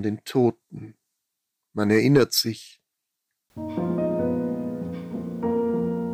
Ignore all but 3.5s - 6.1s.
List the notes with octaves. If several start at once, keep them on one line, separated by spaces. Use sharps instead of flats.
A#2 D#4
F3 F4
G#3 B3
D#4 D#5
A#2 B3 B4
G#3 B3
F2
F3 A#3
F2 A#3 A#4
F3 A#3